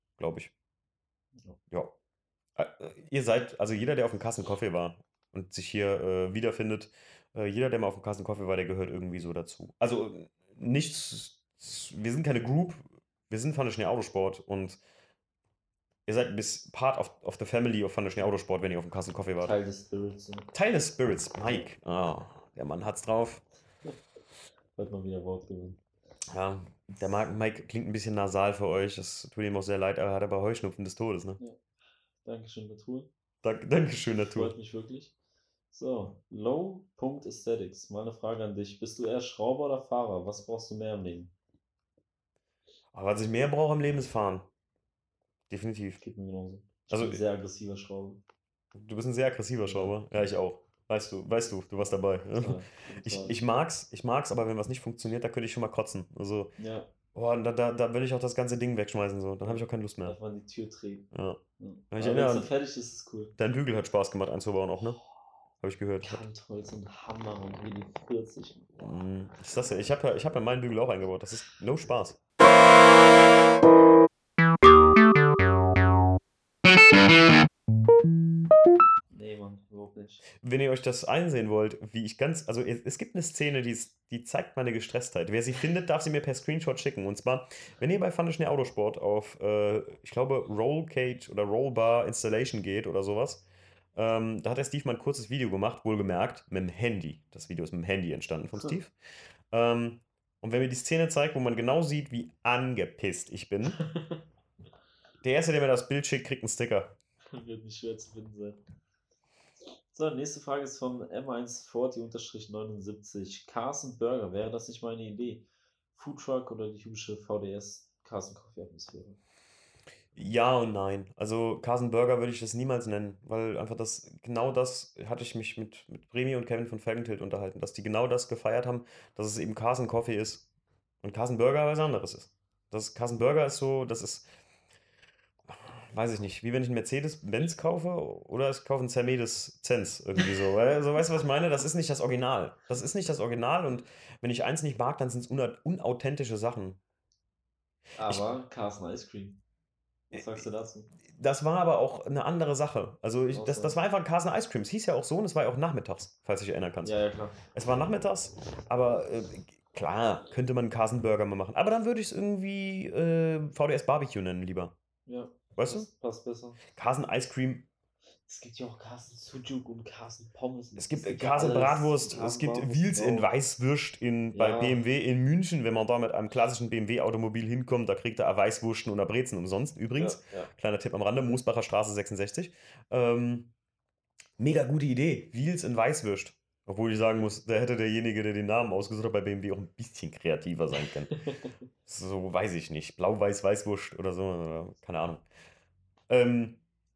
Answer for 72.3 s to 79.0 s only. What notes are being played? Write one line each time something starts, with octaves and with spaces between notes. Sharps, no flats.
E3 A#3 C5 C#5
E3 A#4 D#5
E3
D#2 G4 D6 D#6
A3
D3
F#2
F#2
F#3
A4
G2
E3
D#2
A2
A#4
E3
D#5
F4
E6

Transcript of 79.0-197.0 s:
Nee, Mann, überhaupt nicht. Wenn ihr euch das einsehen wollt, wie ich ganz, also es, gibt eine Szene, die, die zeigt meine Gestresstheit. Wer sie findet, darf sie mir per Screenshot schicken. Und zwar, wenn ihr bei Fun Schnee Autosport auf, äh, ich glaube, Roll Cage oder Rollbar Installation geht oder sowas, ähm, da hat der Steve mal ein kurzes Video gemacht, wohlgemerkt, mit dem Handy. Das Video ist mit dem Handy entstanden von Hm. Steve. Ähm, und wenn mir die Szene zeigt, wo man genau sieht, wie angepisst ich bin, der Erste, der mir das Bild schickt, kriegt einen Sticker. Wird nicht schwer zu finden sein. So, nächste Frage ist von M140-79. Carson Burger, wäre das nicht meine Idee? Foodtruck oder die typische VDS Carson Coffee Atmosphäre? Ja und nein. Also Carsten Burger würde ich das niemals nennen, weil einfach das, genau das hatte ich mich mit, mit Remy und Kevin von Felgentilt unterhalten, dass die genau das gefeiert haben, dass es eben Carsten Coffee ist und Carsten Burger was anderes ist. Das Carsten Burger ist so, das ist, weiß ich nicht, wie wenn ich einen Mercedes-Benz kaufe oder ich kaufe einen Mercedes-Zenz irgendwie so. Weil, so weißt du, was ich meine? Das ist nicht das Original. Das ist nicht das Original und wenn ich eins nicht mag, dann sind es unauthentische Sachen. Aber ich, Carsten Ice Cream. Was sagst du dazu? Das war aber auch eine andere Sache. Also ich, das, das war einfach Carsten Ice Cream. Es hieß ja auch so und es war ja auch nachmittags, falls ich erinnern kannst. Ja, ja, klar. Es war nachmittags, aber äh, klar, könnte man einen Carsten Burger mal machen. Aber dann würde ich es irgendwie äh, VDS Barbecue nennen, lieber. Ja. Weißt du? Passt besser. Carsten Ice Cream es gibt ja auch Carsten Sujuk und Carsten Pommes. Es gibt Carsten Bratwurst, es gibt Wheels in Weißwürst in, bei ja. BMW in München. Wenn man da mit einem klassischen BMW-Automobil hinkommt, da kriegt er Weißwursten und Brezen umsonst. Übrigens, ja, ja. kleiner Tipp am Rande, Moosbacher Straße 66. Ähm, mega gute Idee, Wheels in Weißwürst. Obwohl ich sagen muss, da hätte derjenige, der den Namen ausgesucht hat bei BMW, auch ein bisschen kreativer sein können. so weiß ich nicht. Blau-Weiß-Weißwurst oder so, keine Ahnung. Ähm,